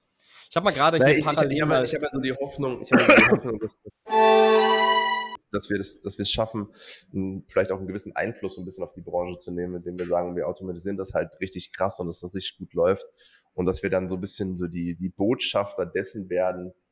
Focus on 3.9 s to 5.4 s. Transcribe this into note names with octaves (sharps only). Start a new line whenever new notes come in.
A3 G4 A5
B5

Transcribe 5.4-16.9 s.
dass wir das, dass wir es schaffen, vielleicht auch einen gewissen Einfluss so ein bisschen auf die Branche zu nehmen, indem wir sagen, wir automatisieren das halt richtig krass und dass das richtig gut läuft und dass wir dann so ein bisschen so die die Botschafter dessen werden,